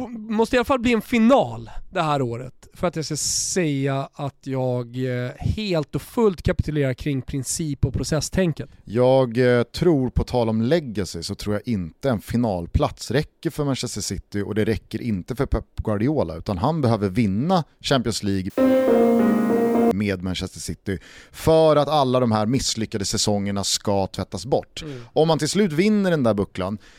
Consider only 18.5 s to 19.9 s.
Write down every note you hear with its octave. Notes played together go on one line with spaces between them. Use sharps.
C4
A#3
G#3
A#3
A#3